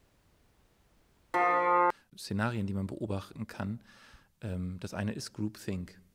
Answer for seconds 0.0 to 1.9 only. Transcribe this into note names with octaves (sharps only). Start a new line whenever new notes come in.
F3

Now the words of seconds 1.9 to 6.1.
Szenarien, die man beobachten kann. Ähm, das eine ist Groupthink.